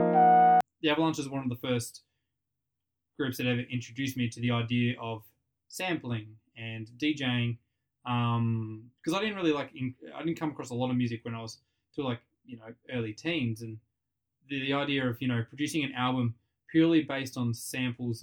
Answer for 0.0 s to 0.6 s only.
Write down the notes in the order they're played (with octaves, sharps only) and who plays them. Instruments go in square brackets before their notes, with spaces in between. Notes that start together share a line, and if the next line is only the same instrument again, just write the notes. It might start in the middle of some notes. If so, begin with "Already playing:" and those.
Already playing: [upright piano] F3 A#3 D#4
[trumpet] F#5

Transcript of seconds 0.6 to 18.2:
the Avalanche is one of the first groups that ever introduced me to the idea of sampling and DJing. Um, because I didn't really like, I didn't come across a lot of music when I was to like you know early teens, and the, the idea of you know producing an album purely based on samples